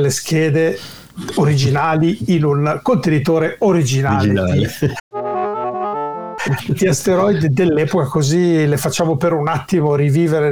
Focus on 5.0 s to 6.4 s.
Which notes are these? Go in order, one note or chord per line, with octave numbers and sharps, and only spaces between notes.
B2 G#4
G#4
G#3 F#4
G#4
B2 A4
F#4
G#3 F#4
G#4
D3 A4
F3 A3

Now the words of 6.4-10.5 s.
Di, di, asteroidi dell'epoca così le facciamo per un attimo rivivere